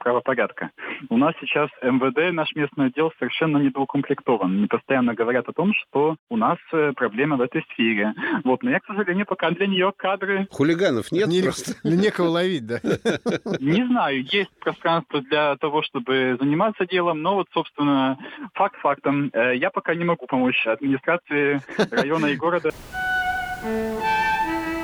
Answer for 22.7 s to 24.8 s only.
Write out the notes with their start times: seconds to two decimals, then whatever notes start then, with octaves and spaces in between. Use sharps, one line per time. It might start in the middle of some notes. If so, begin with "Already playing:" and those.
22.94 F#5
23.63 A3
24.01 G5 A5
24.43 E4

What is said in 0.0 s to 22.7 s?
правопорядка. У нас сейчас МВД, наш местный отдел, совершенно недоукомплектован. Они постоянно говорят о том, что у нас э, проблемы в этой сфере. Вот, но я, к сожалению, пока для нее кадры... Хулиганов нет не, просто? Некого ловить, да? Не знаю, есть пространство для того, чтобы заниматься делом, но вот, собственно, факт фактом, э, я пока не могу помочь администрации района и города.